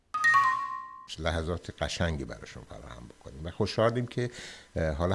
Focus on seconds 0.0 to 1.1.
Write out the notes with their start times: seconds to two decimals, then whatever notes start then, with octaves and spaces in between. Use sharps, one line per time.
0.14 D#6
0.24 A#6
0.34 C#6
0.44 C6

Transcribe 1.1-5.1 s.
لحظات قشنگی براشون فراهم بکنیم. و خوشحالیم که اه، حالا